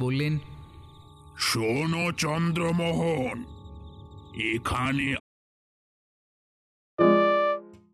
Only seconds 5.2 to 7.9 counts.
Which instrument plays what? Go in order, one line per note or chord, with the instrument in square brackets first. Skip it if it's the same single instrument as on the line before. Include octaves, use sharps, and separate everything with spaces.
[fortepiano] F3 G#3 [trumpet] D5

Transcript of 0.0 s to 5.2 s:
বললেন, শোনো চন্দ্রমোহন, এখানে